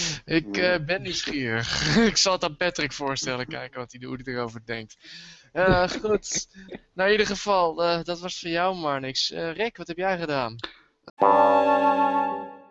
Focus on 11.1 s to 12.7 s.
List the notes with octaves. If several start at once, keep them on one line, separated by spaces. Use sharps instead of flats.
G2 C#4 A5